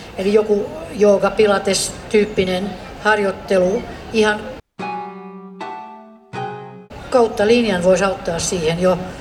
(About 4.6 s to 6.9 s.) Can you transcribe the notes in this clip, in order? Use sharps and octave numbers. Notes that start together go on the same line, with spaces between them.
F#3 G3 F#5 G#5
A3 G4 E5 F#5 A5
C3 F#3 G#4 G5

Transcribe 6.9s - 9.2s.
kautta linjan voisi auttaa siihen jo